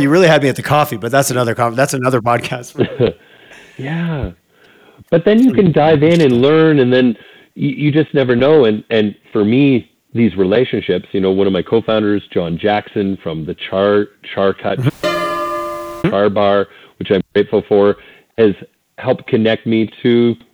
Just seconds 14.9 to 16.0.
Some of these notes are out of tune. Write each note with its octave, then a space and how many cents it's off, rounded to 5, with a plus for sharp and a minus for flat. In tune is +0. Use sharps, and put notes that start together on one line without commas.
F4 -35 D5 +30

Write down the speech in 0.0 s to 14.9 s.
you really had me at the coffee but that's another that's another podcast yeah but then you can dive in and learn and then you, you just never know and and for me these relationships you know one of my co-founders John Jackson from the Char Charcut mm-hmm.